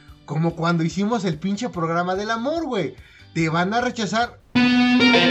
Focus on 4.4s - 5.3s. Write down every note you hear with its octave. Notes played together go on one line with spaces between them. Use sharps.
B3
A#4
C5 F5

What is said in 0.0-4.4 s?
Como cuando hicimos el pinche programa del amor, güey. ¿Te van a rechazar?